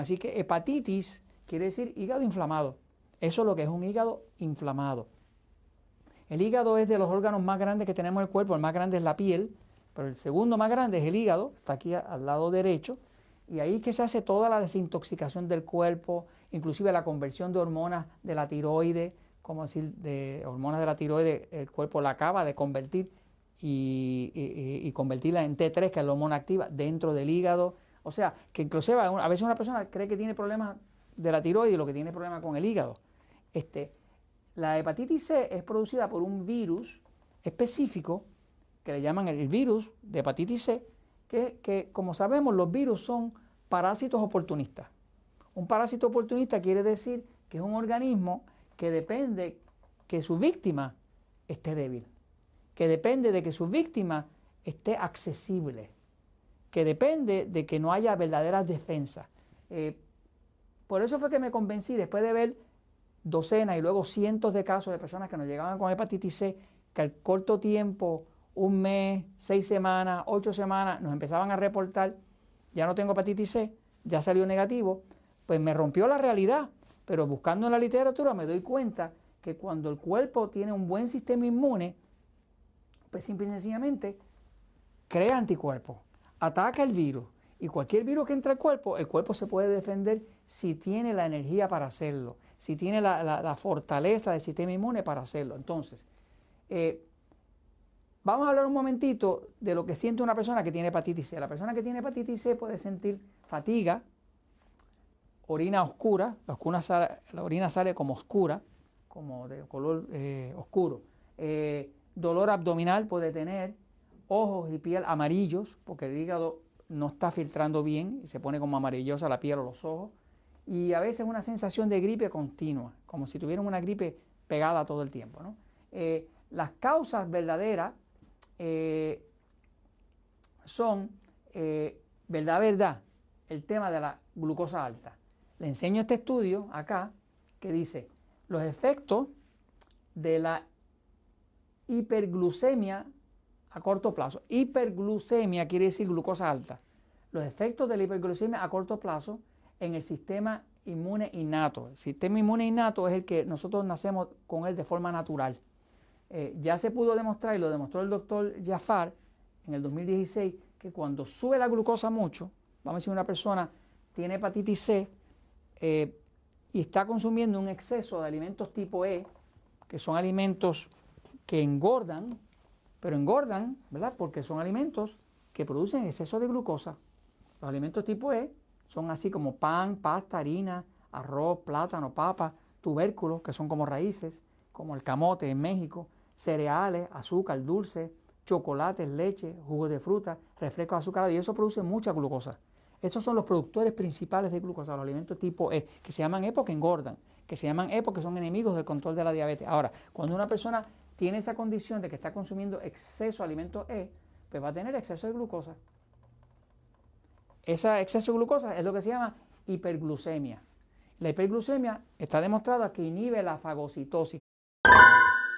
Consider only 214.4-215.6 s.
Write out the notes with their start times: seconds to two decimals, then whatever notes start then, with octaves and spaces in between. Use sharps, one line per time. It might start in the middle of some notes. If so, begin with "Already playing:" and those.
214.85 G6
214.88 B5
214.92 A6
214.95 C6
214.99 F#6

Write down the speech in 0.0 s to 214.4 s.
Así que hepatitis quiere decir hígado inflamado. Eso es lo que es un hígado inflamado. El hígado es de los órganos más grandes que tenemos en el cuerpo. El más grande es la piel, pero el segundo más grande es el hígado. Está aquí al lado derecho. Y ahí es que se hace toda la desintoxicación del cuerpo, inclusive la conversión de hormonas de la tiroide, como decir, de hormonas de la tiroide, el cuerpo la acaba de convertir y, convertirla en T3, que es la hormona activa, dentro del hígado. O sea, que inclusive a veces una persona cree que tiene problemas de la tiroides y lo que tiene problemas con el hígado. Este, la hepatitis C es producida por un virus específico que le llaman el virus de hepatitis C, que, que como sabemos los virus son parásitos oportunistas. Un parásito oportunista quiere decir que es un organismo que depende que su víctima esté débil que depende de que su víctima esté accesible, que depende de que no haya verdaderas defensas. Eh, por eso fue que me convencí, después de ver docenas y luego cientos de casos de personas que nos llegaban con hepatitis C, que al corto tiempo, un mes, seis semanas, ocho semanas, nos empezaban a reportar, ya no tengo hepatitis C, ya salió negativo, pues me rompió la realidad. Pero buscando en la literatura me doy cuenta que cuando el cuerpo tiene un buen sistema inmune, pues simple y sencillamente crea anticuerpos, ataca el virus y cualquier virus que entra al cuerpo, el cuerpo se puede defender si tiene la energía para hacerlo, si tiene la, fortaleza del sistema inmune para hacerlo. Entonces, eh, vamos a hablar un momentito de lo que siente una persona que tiene hepatitis C. La persona que tiene hepatitis C puede sentir fatiga, orina oscura, la, orina sale como oscura, como de color eh, oscuro. Eh, dolor abdominal puede tener, ojos y piel amarillos, porque el hígado no está filtrando bien y se pone como amarillosa la piel o los ojos, y a veces una sensación de gripe continua, como si tuvieran una gripe pegada todo el tiempo. Eh, las causas verdaderas son, verdad, verdad, el tema de la glucosa alta. Le enseño este estudio acá que dice los efectos de la hiperglucemia a corto plazo. Hiperglucemia quiere decir glucosa alta. Los efectos de la hiperglucemia a corto plazo en el sistema inmune innato. El sistema inmune innato es el que nosotros nacemos con él de forma natural. Eh, ya se pudo demostrar, y lo demostró el doctor Jafar en el 2016, que cuando sube la glucosa mucho, vamos a decir una persona tiene hepatitis C eh, y está consumiendo un exceso de alimentos tipo E, que son alimentos que engordan, pero engordan, ¿verdad? Porque son alimentos que producen exceso de glucosa. Los alimentos tipo E son así como pan, pasta, harina, arroz, plátano, papa, tubérculos, que son como raíces, como el camote en México, cereales, azúcar, dulce, chocolates, leche, jugo de fruta, refrescos azucarados, y eso produce mucha glucosa. Estos son los productores principales de glucosa, los alimentos tipo E, que se llaman E porque engordan, que se llaman E porque son enemigos del control de la diabetes. Ahora, cuando una persona tiene esa condición de que está consumiendo exceso de alimentos E, pues va a tener exceso de glucosa. Ese exceso de glucosa es lo que se llama hiperglucemia. La hiperglucemia está demostrada que inhibe la fagocitosis.